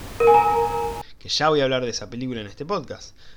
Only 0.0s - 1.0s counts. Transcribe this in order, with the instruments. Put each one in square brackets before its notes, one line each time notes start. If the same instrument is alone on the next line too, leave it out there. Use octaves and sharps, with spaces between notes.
[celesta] A#4
G#5
A#5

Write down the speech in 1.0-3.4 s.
Que ya voy a hablar de esa película en este podcast.